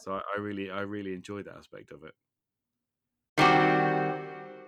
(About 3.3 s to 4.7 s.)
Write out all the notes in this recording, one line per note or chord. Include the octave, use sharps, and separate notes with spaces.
D#3 G3 C4 F#4